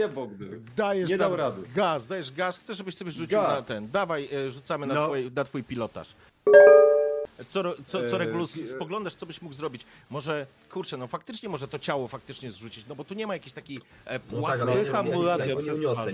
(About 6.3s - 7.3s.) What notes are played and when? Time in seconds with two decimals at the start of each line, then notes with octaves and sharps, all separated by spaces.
6.47 G#4
6.54 D5
6.60 G5
6.67 A4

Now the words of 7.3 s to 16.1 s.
Co, ro- co, co E, Regulus, pi- e- spoglądasz, co byś mógł zrobić? Może, kurczę, no faktycznie może to ciało faktycznie zrzucić, no bo tu nie ma jakiejś takiej e, No tak, płatnej... ale ja nie, nie, nie, nie, nie nie uniosę, przetrwasz.